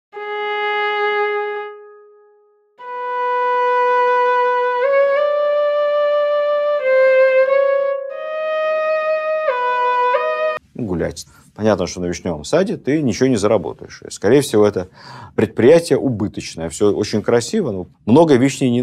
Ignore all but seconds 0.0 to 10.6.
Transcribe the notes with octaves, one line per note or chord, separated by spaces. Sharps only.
G#4
B4
C#5
D5
C5
C#5
D#5
B4
D#5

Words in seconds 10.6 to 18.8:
гулять. Понятно, что на вишневом саде ты ничего не заработаешь. Скорее всего, это предприятие убыточное. Все очень красиво, но много вишни не